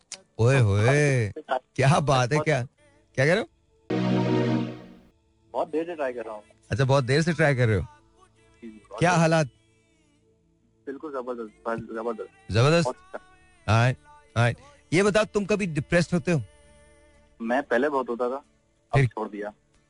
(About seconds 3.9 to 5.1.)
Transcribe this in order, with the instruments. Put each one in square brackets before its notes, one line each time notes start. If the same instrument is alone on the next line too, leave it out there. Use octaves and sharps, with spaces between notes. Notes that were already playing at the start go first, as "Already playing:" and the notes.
Already playing: [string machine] B2 F#3 A#3 D#4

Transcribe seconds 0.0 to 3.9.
ओए होए क्या बात है क्या? क्या कह रहे हो?